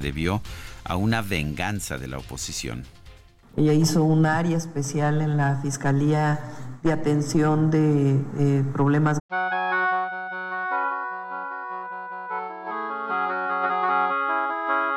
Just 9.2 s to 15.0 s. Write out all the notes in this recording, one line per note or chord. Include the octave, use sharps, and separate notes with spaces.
F#3 F#5
F#3 G#5
F#4 F#5
F#3
F#3
F#3
F#4
C#4 B4
F#4
F#3
C#4
F#4
F#3
F#3
F#3
F#3 A4
E4
A4
A3 G#4
C#4
F#3 G#4
C#4 F#4
F#3 G#4
F#4
F#3 G#4
F#4
C#4 G#4
C#4
E4
E4
C#4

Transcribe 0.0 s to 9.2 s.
debió a una venganza de la oposición. Ella hizo un área especial en la Fiscalía de Atención de eh, Problemas